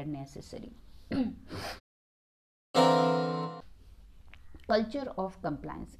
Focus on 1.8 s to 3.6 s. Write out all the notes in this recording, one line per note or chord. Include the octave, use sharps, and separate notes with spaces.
D3 E3 C4 F4 A#4